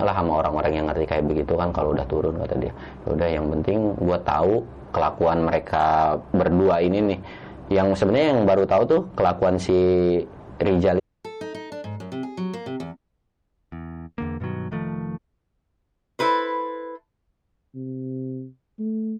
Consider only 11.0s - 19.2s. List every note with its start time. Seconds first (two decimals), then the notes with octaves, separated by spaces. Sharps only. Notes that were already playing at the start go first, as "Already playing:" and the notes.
11.24 A4
11.41 D#4
11.54 D#4
11.72 D4
11.84 G#2
12.00 F#2
12.12 C3
12.23 G#4
12.37 F#3
12.54 A#3
12.66 C3
12.80 E2
13.72 E2
14.18 E2 D3 A#3
14.40 G2 B2 D#3 F#3
14.71 F1 D#3 F3 A3
16.19 E4 A4 B4 C5
17.75 C3
18.79 A3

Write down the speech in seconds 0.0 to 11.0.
lah sama orang-orang yang ngerti kayak begitu kan kalau udah turun kata dia. Ya udah yang penting gue tahu kelakuan mereka berdua ini nih. Yang sebenarnya yang baru tahu tuh kelakuan si Rijal